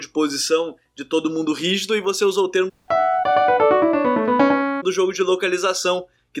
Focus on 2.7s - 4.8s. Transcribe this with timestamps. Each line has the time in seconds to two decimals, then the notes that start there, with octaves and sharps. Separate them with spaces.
2.90 E5 F#5
3.25 D5 F#5
3.36 D5
3.48 B4
3.59 A4 D5
3.71 F#4
3.82 E4
3.93 D4 C#5
4.04 B3
4.16 A3
4.28 B3 B4
4.39 C#4
4.50 C#4